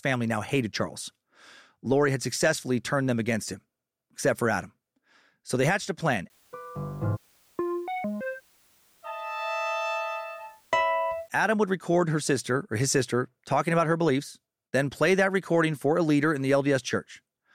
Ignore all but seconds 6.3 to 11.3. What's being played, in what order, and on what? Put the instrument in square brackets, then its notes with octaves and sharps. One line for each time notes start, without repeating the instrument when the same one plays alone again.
[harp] B4 D6
G1
E1 G#2 F6
[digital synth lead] F4
F#5
G#3
C5
[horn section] D#5 E5 A5
[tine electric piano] C#5 B5 [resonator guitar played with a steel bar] E5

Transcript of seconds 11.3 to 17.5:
Adam would record her sister or his sister talking about her beliefs, then play that recording for a leader in the LDS church.